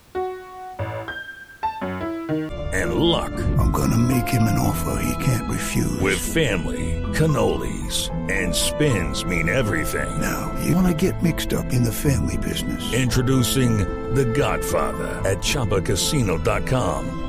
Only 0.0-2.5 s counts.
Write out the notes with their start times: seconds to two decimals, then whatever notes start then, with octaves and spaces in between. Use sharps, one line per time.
0.15 F#4
0.79 A1
1.08 G6
1.63 A5
1.82 F#2
2.01 E4
2.29 D#3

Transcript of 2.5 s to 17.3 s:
and luck. I'm gonna make him an offer he can't refuse. With family, cannolis, and spins mean everything. Now, you wanna get mixed up in the family business. Introducing The Godfather at ChumbaCasino.com.